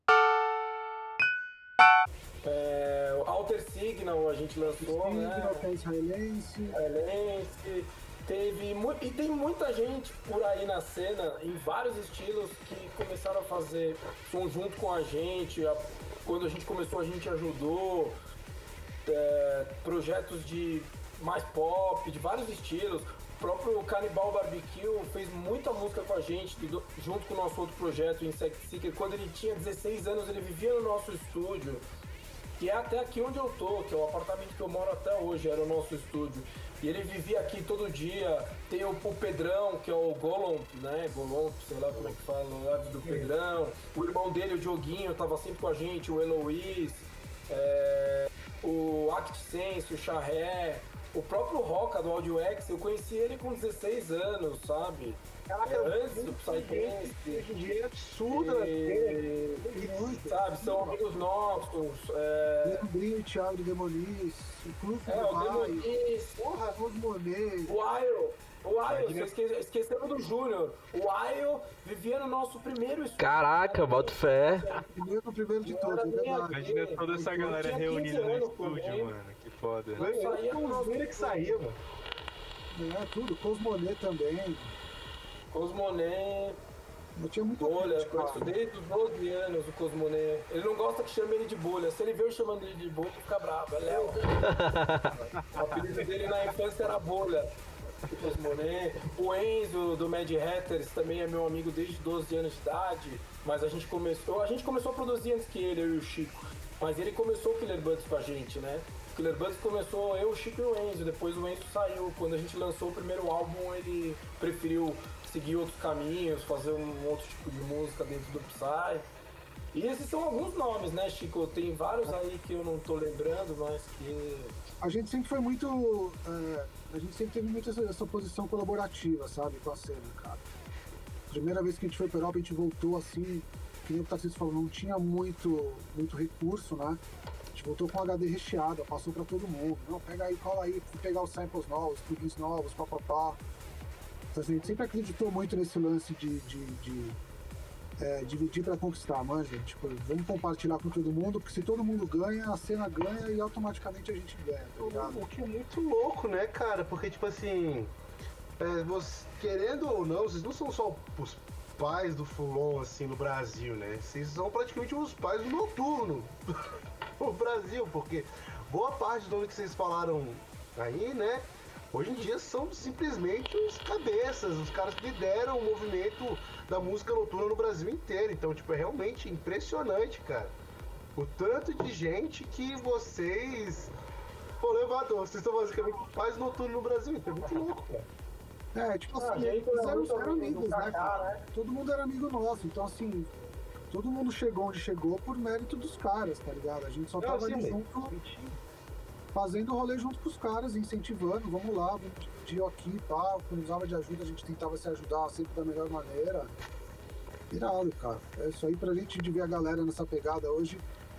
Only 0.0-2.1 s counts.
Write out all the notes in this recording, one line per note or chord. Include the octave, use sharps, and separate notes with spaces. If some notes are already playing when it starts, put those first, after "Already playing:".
A4 F#5 A5 D6 F6
F#6 D#7
F#5 A5 C#6 E6 F#6 D7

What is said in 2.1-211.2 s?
É, o Alter Signal a gente lançou, Sim, né? é israelense. israelense. Teve e tem muita gente por aí na cena, em vários estilos, que começaram a fazer som junto com a gente. A- Quando a gente começou, a gente ajudou. É, projetos de mais pop, de vários estilos. O próprio Cannibal Barbecue fez muita música com a gente, junto com o nosso outro projeto, Insect Seeker. Quando ele tinha 16 anos, ele vivia no nosso estúdio que é até aqui onde eu tô, que é o apartamento que eu moro até hoje, era o nosso estúdio. E ele vivia aqui todo dia. Tem o, o Pedrão, que é o Golomp, né? Golomp, sei lá como é que fala, o lado do Pedrão. O irmão dele, o Dioguinho, tava sempre com a gente, o Eloís, é, o ActSense, o Charré, o próprio Roca do Audio X, eu conheci ele com 16 anos, sabe? Caraca, É, antes do Psytrance. Hoje em dia é absurdo, né? E, sabe, são amigos nossos. É, Leandrinho e Thiago do Demonis, o Clube é, do o Raio, Demonis, porra, Cosmonet. o Ayo. O Ayo, esque, esqueceu do Júnior. O Ayo vivia no nosso primeiro estúdio. Caraca, boto fé. Primeiro no primeiro de todos, é. Imagina toda essa galera tinha 15 reunida no estúdio, mano. Foda. Eu Eu no nosso com os que saía, mano. É, tudo, Cosmonet também. Cosmoné, Eu tinha muita bolha, gente, conheço cara. desde os 12 anos o Cosmoné. Ele não gosta que chame ele de bolha. Se ele vê eu chamando ele de bolha, ele fica bravo. É Léo. o apelido dele na infância era bolha. O Cosmoné. O Enzo do Mad Hatters também é meu amigo desde 12 anos de idade. Mas a gente começou. A gente começou a produzir antes que ele, eu e o Chico. Mas ele começou o Killer Buds com a gente, né? Killer Buds começou eu, o Chico e o Enzo. Depois o Enzo saiu. Quando a gente lançou o primeiro álbum, ele preferiu seguir outros caminhos, fazer um outro tipo de música dentro do Psy. E esses são alguns nomes, né, Chico? Tem vários aí que eu não tô lembrando, mas que. A gente sempre foi muito. é, a gente sempre teve muito essa, essa posição colaborativa, sabe, com a cena, cara. Primeira vez que a gente foi pra Europa, a gente voltou assim, que nem o Tarcísio falou, não tinha muito, muito recurso, né? Gente voltou com HD recheado, passou pra todo mundo. Não, pega aí, cola aí, fui pegar os samples novos, plugins novos, papapá. Então, assim, a gente sempre acreditou muito nesse lance de, de, de, é, dividir pra conquistar, manja. Tipo, vamos compartilhar com todo mundo, porque se todo mundo ganha, a cena ganha e automaticamente a gente ganha, tá? O que é muito louco, né, cara? Porque, tipo assim, é, você, querendo ou não, vocês não são só os pais do Fulon, assim, no Brasil, né? Vocês são praticamente os pais do noturno no Brasil, porque boa parte do nome que vocês falaram aí, né? Hoje em dia são simplesmente os cabeças, os caras que lideram o movimento da música noturna no Brasil inteiro. Então, tipo, é realmente impressionante, cara. O tanto de gente que vocês Pô, levador, vocês são basicamente pais noturnos no Brasil, então é muito louco, cara. É, tipo Ah, assim, gente, eles era eram, eram amigo amigos, né, cara? né? Todo mundo era amigo nosso, então assim, todo mundo chegou onde chegou por mérito dos caras, tá ligado? A gente só Não, tava sim, ali junto, fazendo rolê junto com os caras, incentivando, vamos lá, vamos dividir aqui e tal. Quando precisava de ajuda, a gente tentava se ajudar sempre da melhor maneira. Irado, cara. É isso aí pra gente de ver a galera nessa pegada hoje.